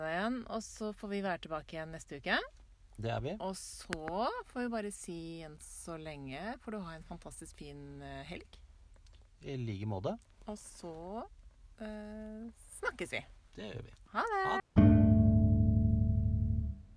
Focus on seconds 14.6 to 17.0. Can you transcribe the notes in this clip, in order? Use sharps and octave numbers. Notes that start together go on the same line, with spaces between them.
D1 G2 A3 D4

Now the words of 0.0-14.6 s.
deg igjen. Og så får vi være tilbake igjen neste uke. Det er vi. Og så får vi bare si enn så lenge får du ha en fantastisk fin eh, helg. I like måte. Og så eh, snakkes vi. Det gjør vi. Ha det. Ha